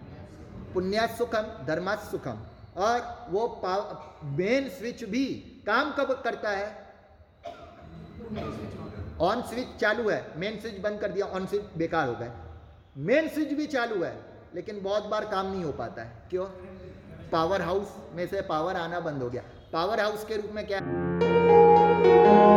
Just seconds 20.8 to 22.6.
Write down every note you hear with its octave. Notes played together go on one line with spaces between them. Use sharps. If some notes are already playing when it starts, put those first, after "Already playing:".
Already playing: F2 C#3 F3
A#4
G#4
A#4
F#4
G#3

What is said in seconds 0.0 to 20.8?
पुण्या सुखम धर्मा सुखम और वो मेन स्विच भी काम कब करता है? ऑन स्विच चालू है। मेन स्विच बंद कर दिया। ऑन स्विच बेकार हो गए। मेन स्विच भी चालू है, लेकिन बहुत बार काम नहीं हो पाता है। क्यों? पावर हाउस में से पावर आना बंद हो गया। पावर हाउस के रूप में क्या